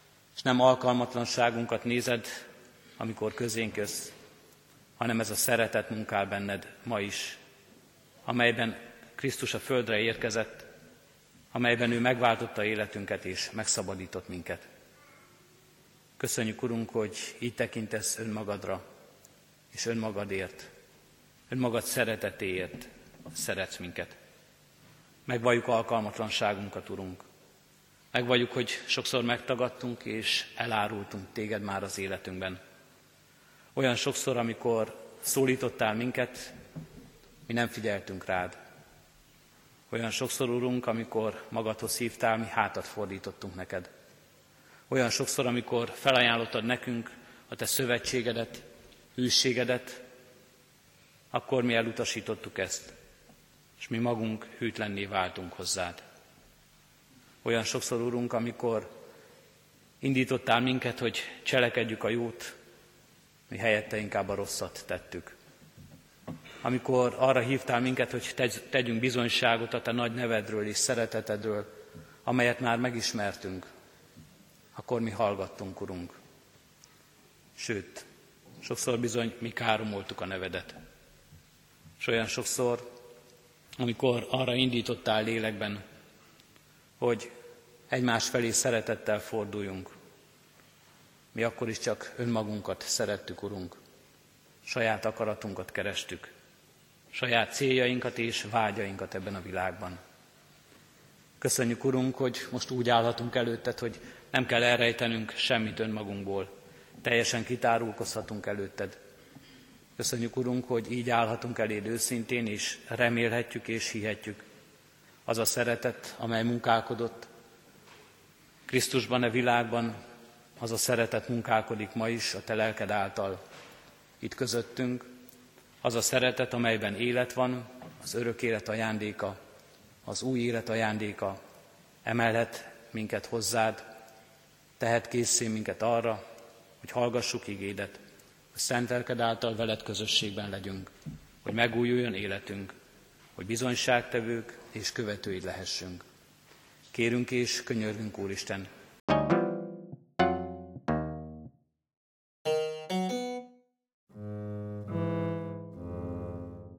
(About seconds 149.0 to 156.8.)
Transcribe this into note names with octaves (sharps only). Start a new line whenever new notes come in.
D2 G3 D#4 C#5 D#5 G#5
E3 F3 G3 B3
F2 F#3 F4 F#5
D#2 A#3
D#3
F#3
B3
G#2
G#2 E3
G#1 F2